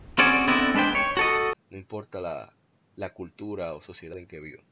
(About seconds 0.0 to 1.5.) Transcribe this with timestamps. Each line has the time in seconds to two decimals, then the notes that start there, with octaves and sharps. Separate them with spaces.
0.19 C4 C#4 F#4 G#4 D5
0.48 D3 B3 C4 E4 D5 D#5
0.74 G#3 D4 B4 C5 G5
0.95 C#5
1.17 F#4 A4 D#5